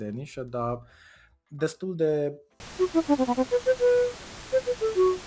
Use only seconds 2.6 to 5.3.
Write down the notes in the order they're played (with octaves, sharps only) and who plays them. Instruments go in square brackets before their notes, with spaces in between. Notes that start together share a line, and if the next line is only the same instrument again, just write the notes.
[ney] F#4
E4
D4
C4
B3
C4
B4
C5
B4
C5
B4
A4
F#4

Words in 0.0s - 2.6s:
de nișă, dar destul de